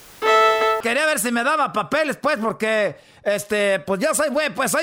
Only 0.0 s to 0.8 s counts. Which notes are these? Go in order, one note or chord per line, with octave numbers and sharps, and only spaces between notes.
A4 E5